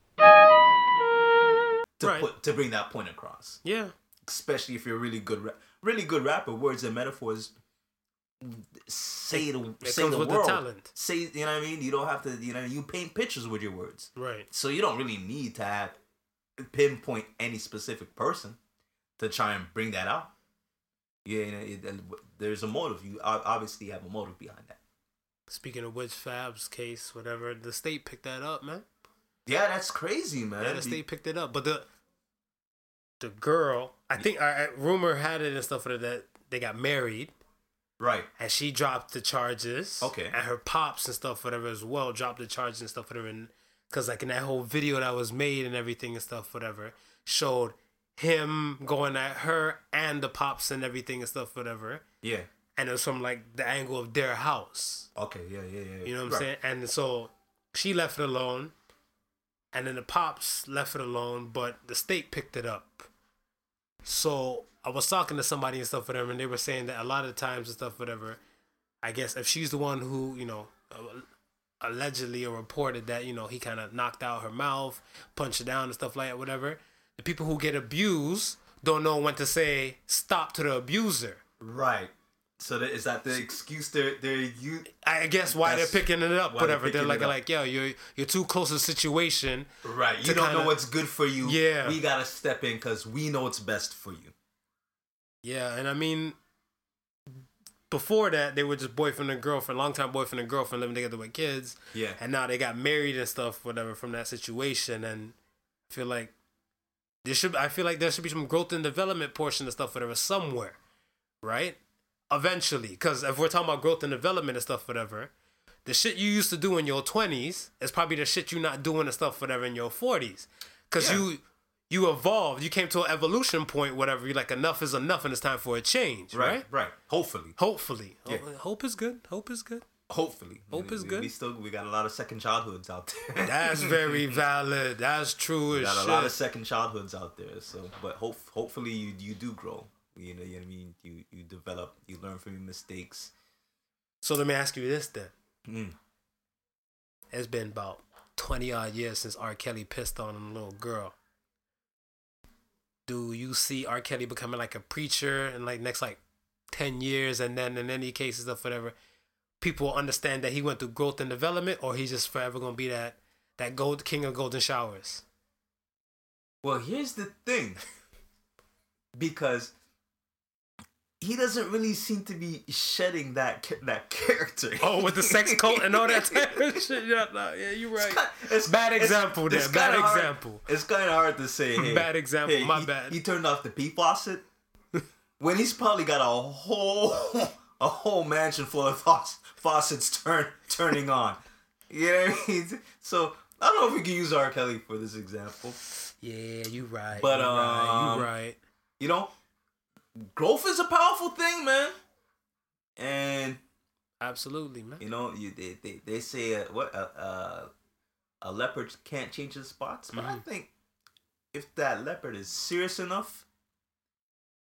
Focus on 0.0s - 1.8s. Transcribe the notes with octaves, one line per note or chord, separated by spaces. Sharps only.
D#5 G#5
B5
A#4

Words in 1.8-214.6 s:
to Right. put to bring that point across. yeah. Especially if you're a really good ra- really good rapper, words and metaphors say the It say the world. the talent. Say you know what I mean. You don't have to you know you paint pictures with your words, Right. so you don't really need to have pinpoint any specific person to try and bring that out. Yeah, you know, it, there's a motive. You obviously have a motive behind that. Speaking of which, Fab's case, whatever, the state picked that up, man. Yeah, that's crazy, man. Yeah, the state picked it up, but the the girl, I think, I, I rumor had it and stuff that they got married, Right. and she dropped the charges. Okay. And her pops and stuff, whatever, as well, dropped the charges and stuff, whatever. And because like in that whole video that was made and everything and stuff, whatever, showed him going at her and the pops and everything and stuff, whatever. Yeah. And it was from like the angle of their house. Okay. Yeah. Yeah. Yeah. You know what I'm Right. saying? And so she left it alone, and then the pops left it alone, but the state picked it up. So I was talking to somebody and stuff, whatever, and they were saying that a lot of times and stuff, whatever. I guess if she's the one who you know allegedly or reported that you know he kind of knocked out her mouth, punched her down and stuff like that, whatever. The people who get abused don't know when to say stop to the abuser. Right. So that, is that the excuse they're they're you I guess why they're picking it up, why they're whatever. They're like, like, yo, you're you're too close to the situation. right? You don't kinda- know what's good for you. Yeah. We gotta step in because we know what's best for you. Yeah, and I mean, before that, they were just boyfriend and girlfriend, long time boyfriend and girlfriend living together with kids. Yeah. And now they got married and stuff, whatever, from that situation. And I feel like there should, I feel like there should be some growth and development portion of stuff, whatever, somewhere, right? Eventually, because if we're talking about growth and development and stuff, whatever, the shit you used to do in your twenties is probably the shit you're not doing and stuff, whatever, in your forties, because Yeah. you you evolved, you came to an evolution point, whatever. You're like enough is enough, and it's time for a change, right? Right. Right. Hopefully. Hopefully, Yeah. Hope is good. Hope is good. Hopefully. Hope we, is we- good. We still we got a lot of second childhoods out there. That's very valid. That's true We as got a lot of second childhoods out there. So, but hope hopefully you you do grow. You know, you know what I mean. You you develop. You learn from your mistakes. So let me ask you this then. Mm. It's been about 20 odd years since R. Kelly pissed on a little girl. Do you see R. Kelly becoming like a preacher in like next like 10 years and then in any cases of whatever, people understand that he went through growth and development or he's just forever gonna be that that gold king of golden showers? Well, here's the thing. Because he doesn't really seem to be shedding that that character. Oh, with the sex cult and all that type of shit. Yeah, no, yeah, you're right. It's- Bad it's- example there, it's bad hard- example. It's kind of hard to say. Hey, Bad example, hey, my he, bad. He turned off the pee faucet when he's probably got a whole a whole mansion full of fauc- faucets turn turning on. You know what I mean? So I don't know if we can use R. Kelly for this example. Yeah, you're right. But, you right, um, you right. You know, growth is a powerful thing, man. And Absolutely, man. You know, you they they, they say uh, what uh, uh, a leopard can't change his spots, but I think if that leopard is serious enough,